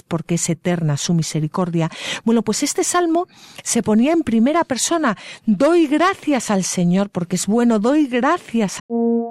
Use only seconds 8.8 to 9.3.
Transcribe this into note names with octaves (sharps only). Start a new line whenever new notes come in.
A#3